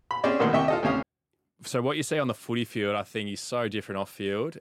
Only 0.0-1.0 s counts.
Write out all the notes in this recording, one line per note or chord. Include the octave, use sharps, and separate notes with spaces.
B5
C4 C#4 G#4 D5 D#5
A#1 A2 D#3 A#3 F#5 C6
D#2 C3 D#5 E5 G5 C#6
F4 A4 D#5
D2 C3 C#4 F5 D#6